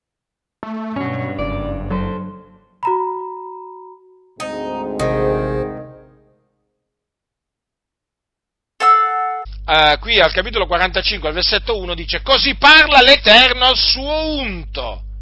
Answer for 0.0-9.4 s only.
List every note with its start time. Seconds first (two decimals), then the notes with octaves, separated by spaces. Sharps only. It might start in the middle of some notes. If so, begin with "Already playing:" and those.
0.63 A3
0.96 G2 B2 F#3 C#4 C#5
1.39 F#1 D5
1.91 F#3 A4 C5
2.83 F#4 A#5 B5
4.40 D2 G#2 C4 D#4
5.00 A1 C3 D#3 G#4 C5
8.80 A4 F5 F#5 E6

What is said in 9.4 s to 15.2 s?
eh, qui al capitolo 45, al versetto 1, dice, così parla l'Eterno al suo unto.